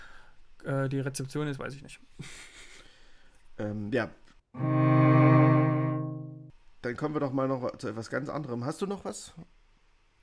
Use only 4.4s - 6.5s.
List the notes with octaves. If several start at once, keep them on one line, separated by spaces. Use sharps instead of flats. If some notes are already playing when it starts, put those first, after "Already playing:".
C3 D#3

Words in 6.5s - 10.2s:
dann kommen wir doch mal noch zu etwas ganz anderem. Hast du noch was?